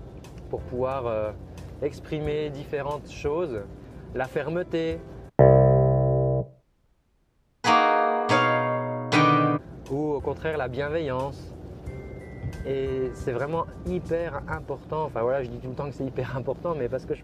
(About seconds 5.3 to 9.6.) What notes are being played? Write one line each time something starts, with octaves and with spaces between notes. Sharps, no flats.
C2
A#3 D#4 F#4 G#4 B4
B2 D#4 C#5 F5
B2 D3 D#3 B4 D#5 G5